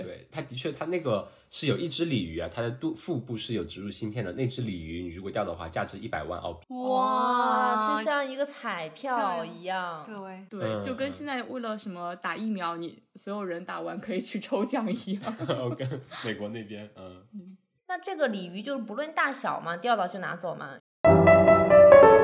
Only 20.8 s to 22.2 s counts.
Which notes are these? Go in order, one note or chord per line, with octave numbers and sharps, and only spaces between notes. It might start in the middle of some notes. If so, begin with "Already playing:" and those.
F#2 E3 G3 E5
E5
E5
D5
C#5
A4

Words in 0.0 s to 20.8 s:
对，它的确，它那个是有一只鲤鱼啊，它的肚腹部是有植入芯片的。那只鲤鱼，你如果钓的话，价值一百万澳币。哇，就像一个彩票一样。各位，对，嗯就跟现在为了什么打疫苗，你所有人打完可以去抽奖一样。我跟美国那边，嗯，那这个鲤鱼就是不论大小嘛，钓到就拿走嘛。